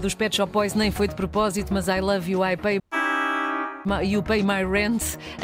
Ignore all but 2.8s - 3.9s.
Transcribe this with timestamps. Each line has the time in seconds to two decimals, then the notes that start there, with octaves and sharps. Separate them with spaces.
2.93 C#4 D#4 E4 G4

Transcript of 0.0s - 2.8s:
dos Pet Shop Boys, nem foi de propósito, mas I love you, I pay